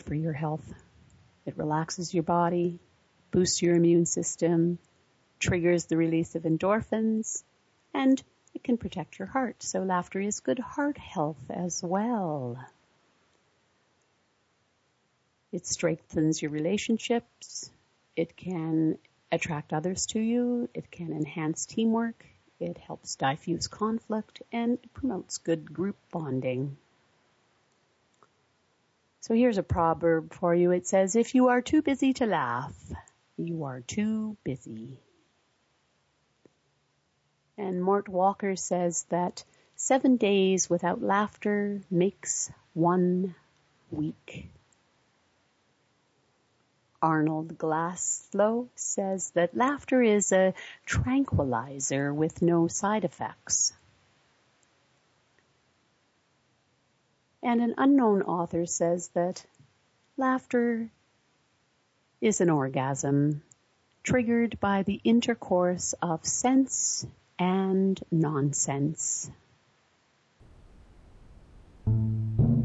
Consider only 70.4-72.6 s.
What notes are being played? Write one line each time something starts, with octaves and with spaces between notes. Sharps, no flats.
A2
B2 D3 A3 A#3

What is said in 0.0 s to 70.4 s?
for your health. It relaxes your body, boosts your immune system, triggers the release of endorphins, and it can protect your heart. So laughter is good heart health as well. It strengthens your relationships. It can attract others to you. It can enhance teamwork. It helps diffuse conflict and promotes good group bonding. So here's a proverb for you. It says, if you are too busy to laugh, you are too busy. And Mort Walker says that seven days without laughter makes one week. Arnold Glasow says that laughter is a tranquilizer with no side effects. And an unknown author says that laughter is an orgasm triggered by the intercourse of sense and nonsense.